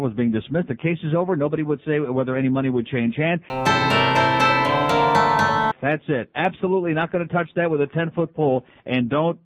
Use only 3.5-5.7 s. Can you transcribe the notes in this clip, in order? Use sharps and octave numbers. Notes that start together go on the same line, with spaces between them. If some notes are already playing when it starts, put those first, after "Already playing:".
Already playing: C3
E4 A4 C5
A3 A#4 D5
E4 A4 C5
E4 A4 C5
D3
A#3
A3
A3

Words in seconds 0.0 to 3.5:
was being dismissed. The case is over. Nobody would say whether any money would change hand.